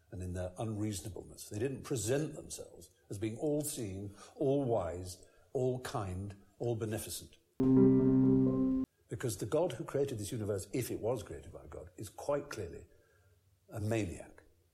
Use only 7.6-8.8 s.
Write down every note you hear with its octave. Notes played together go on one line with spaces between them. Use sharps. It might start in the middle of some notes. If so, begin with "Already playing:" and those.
Already playing: C3
G3
C3
G3
C4